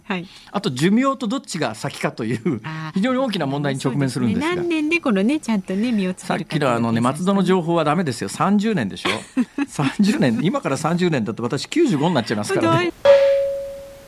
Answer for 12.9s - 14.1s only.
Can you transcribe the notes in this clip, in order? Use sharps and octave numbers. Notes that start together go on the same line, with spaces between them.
C#5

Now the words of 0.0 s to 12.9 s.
はい。あと寿命とどっちが先かという非常に大きな問題に直面するんですが。ね何年でこのねちゃんとね身をつさっけるかきのあのね松戸の情報はダメですよ。30年でしょ？30年今から30年だと私95になっちゃいますからね。